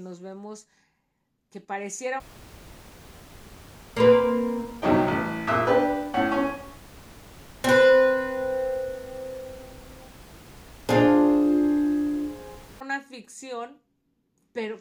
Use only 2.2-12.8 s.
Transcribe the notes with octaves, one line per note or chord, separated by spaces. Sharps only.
A#3 C4 B4
C2 C3 F#3 D#4 G5
A1
A#2 E5 D#6 E6 F#6
D4 G4 B4
A2 C#4 F#5
C#4
C4 B4
D4 F4 G#4 C5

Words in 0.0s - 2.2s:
nos vemos que pareciera